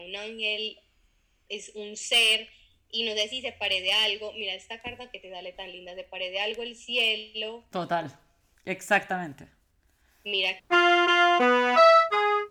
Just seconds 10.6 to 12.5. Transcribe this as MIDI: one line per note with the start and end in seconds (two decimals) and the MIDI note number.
10.71 11.04 65
11.07 11.38 65
11.40 11.73 59
11.76 12.03 76
12.12 12.40 68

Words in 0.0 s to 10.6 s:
un ángel, es un ser y no sé si se parece a algo, mira esta carta que te sale tan linda, se parece a algo el cielo. Total, exactamente. Mira